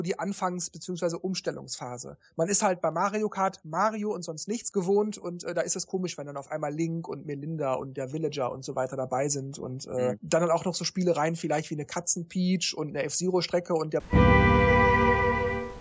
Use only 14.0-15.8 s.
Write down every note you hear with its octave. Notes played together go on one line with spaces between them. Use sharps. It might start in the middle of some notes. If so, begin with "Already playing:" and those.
B1 E2 G2 A#3 G4 B4